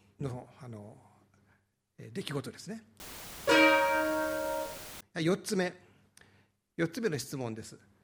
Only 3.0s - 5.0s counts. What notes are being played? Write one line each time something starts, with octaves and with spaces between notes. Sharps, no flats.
D#4 A#4 C#5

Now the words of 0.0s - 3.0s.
のあの出来事ですね。